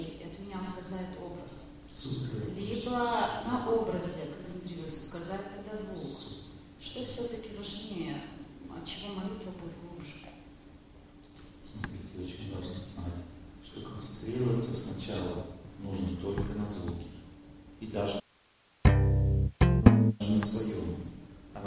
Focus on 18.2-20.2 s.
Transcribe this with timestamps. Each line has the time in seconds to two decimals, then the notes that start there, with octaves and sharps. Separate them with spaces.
18.85 C2 G2 G3
19.61 C2 F3
19.86 A2 G#3 A#3 B3